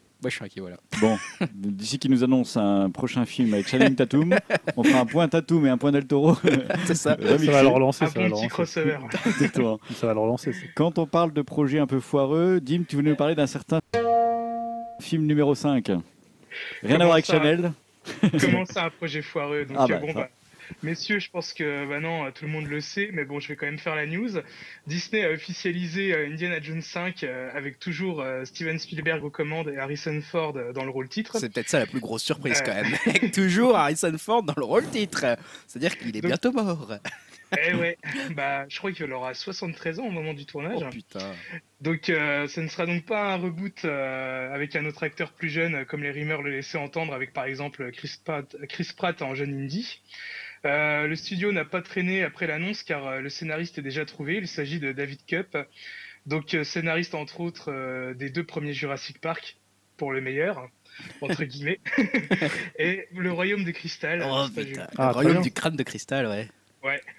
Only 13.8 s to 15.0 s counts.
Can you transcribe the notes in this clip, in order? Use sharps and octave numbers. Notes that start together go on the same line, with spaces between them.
A#3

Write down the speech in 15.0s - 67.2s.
film numéro 5. Rien à voir avec ça Chanel. Comment ça, un projet foireux? Donc, Ah euh, bah, bon, ça. bah, messieurs, je pense que bah non, tout le monde le sait, mais bon, je vais quand même faire la news. Disney a officialisé euh, Indiana Jones 5 euh, avec toujours euh, Steven Spielberg aux commandes et Harrison Ford dans le rôle titre. C'est peut-être ça la plus grosse surprise quand même. Avec toujours Harrison Ford dans le rôle titre. C'est-à-dire qu'il est Donc- bientôt mort. Eh ouais, bah, je crois qu'il aura 73 ans au moment du tournage. Oh putain. Donc, euh, ce ne sera donc pas un reboot euh, avec un autre acteur plus jeune, comme les rumeurs le laissaient entendre, avec par exemple Chris Pratt, Chris Pratt en jeune indie. Euh, le studio n'a pas traîné après l'annonce car euh, le scénariste est déjà trouvé. Il s'agit de David Cup, donc euh, scénariste entre autres euh, des deux premiers Jurassic Park pour le meilleur entre guillemets et le Royaume de Cristal. Oh. Ah, le royaume du crâne de cristal, ouais.